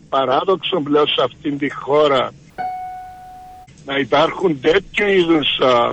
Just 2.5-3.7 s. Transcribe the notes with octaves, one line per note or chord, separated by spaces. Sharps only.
F#5